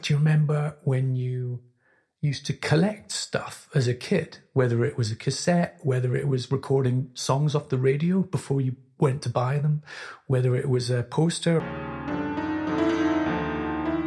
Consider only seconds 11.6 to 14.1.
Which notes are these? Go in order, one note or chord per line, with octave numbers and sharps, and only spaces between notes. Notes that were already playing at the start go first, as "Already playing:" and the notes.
Already playing: D#2 C#3 F3 C#4
G2 D3 F3 D4
D#4
F2 D3 F3 D#4
E4
D#4
D#2 D3 F3
D#3 E4